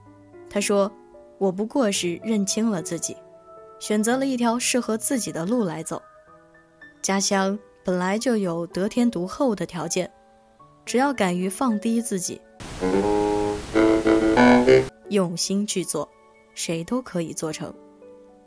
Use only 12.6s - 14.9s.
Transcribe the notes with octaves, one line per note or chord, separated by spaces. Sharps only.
F#2
G2
G#2
A2
A2
A2
B2
C3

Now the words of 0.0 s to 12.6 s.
他说：“我不过是认清了自己，选择了一条适合自己的路来走。家乡本来就有得天独厚的条件，只要敢于放低自己，